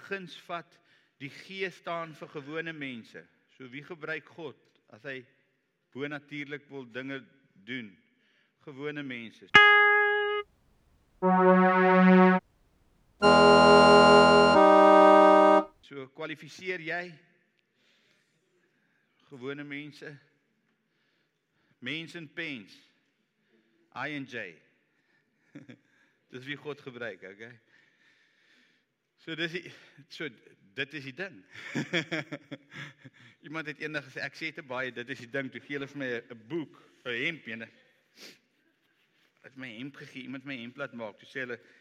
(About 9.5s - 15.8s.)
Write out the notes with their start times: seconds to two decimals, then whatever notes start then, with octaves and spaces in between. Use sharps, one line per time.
9.55 G#4
11.22 F#3
13.22 E2 G#3 F6
14.54 G3 D#4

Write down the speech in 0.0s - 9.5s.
guns vat, die G staan vir gewone mense. So wie gebruik God as hy bonatuurlik wil dinge doen? Gewone mense.